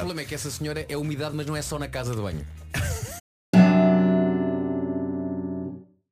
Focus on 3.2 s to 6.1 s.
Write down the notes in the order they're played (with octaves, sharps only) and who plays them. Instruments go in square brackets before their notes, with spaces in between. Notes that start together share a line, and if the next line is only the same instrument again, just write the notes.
[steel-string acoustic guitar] F#2 C3 F#3 D4